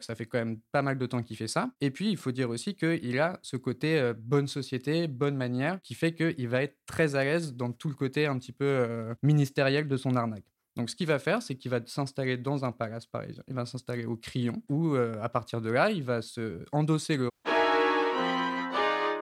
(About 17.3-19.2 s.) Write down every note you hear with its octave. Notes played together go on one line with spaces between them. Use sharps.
D4 D#4 F#4 A#4 E5 G#5
F3 C4 B5
D#4 F4 G#4 D5 F#5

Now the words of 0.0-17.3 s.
Ça fait quand même pas mal de temps qu'il fait ça. Et puis, il faut dire aussi qu'il a ce côté euh, bonne société, bonne manière, qui fait qu'il va être très à l'aise dans tout le côté un petit peu euh, ministériel de son arnaque. Donc, ce qu'il va faire, c'est qu'il va s'installer dans un palace parisien. Il va s'installer au Crillon, où, à partir de là, il va se endosser le